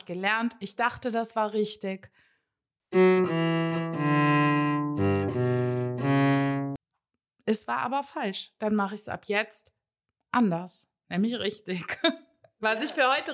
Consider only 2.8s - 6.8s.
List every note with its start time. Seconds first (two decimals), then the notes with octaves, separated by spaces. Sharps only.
2.94 F#3
3.28 E3
3.97 D3
4.98 G2
5.32 B2
6.01 C#3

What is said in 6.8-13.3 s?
Es war aber falsch. Dann mache ich es ab jetzt anders, nämlich richtig. Was ich für heute